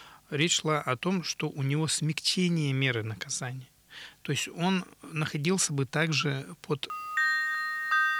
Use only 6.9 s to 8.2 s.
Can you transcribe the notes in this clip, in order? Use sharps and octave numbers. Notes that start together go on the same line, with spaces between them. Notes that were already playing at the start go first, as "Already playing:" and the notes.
Already playing: D#6
G6 A#6
G6
D#6 G6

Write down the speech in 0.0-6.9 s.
Речь шла о том, что у него смягчение меры наказания. То есть он находился бы также под...